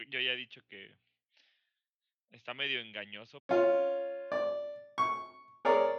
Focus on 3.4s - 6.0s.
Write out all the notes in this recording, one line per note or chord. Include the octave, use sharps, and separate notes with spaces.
C#4 F4
D5
C#6
G#4 A#4 C#5 D5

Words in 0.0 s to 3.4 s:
yo ya he dicho que está medio engañoso